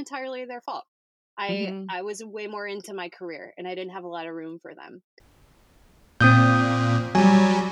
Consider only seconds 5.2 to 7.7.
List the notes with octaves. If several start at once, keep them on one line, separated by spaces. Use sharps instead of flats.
A#2 C4 D#6 G6
F#3 G3 G#5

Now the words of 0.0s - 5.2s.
entirely their fault I mm-hmm. I was way more into my career and I didn't have a lot of room for them.